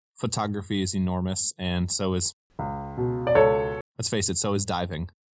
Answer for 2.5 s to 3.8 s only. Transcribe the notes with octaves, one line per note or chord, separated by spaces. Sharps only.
C#2
B2
D5
C#2 A4 C#5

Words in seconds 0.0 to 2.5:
Photography is enormous, and so is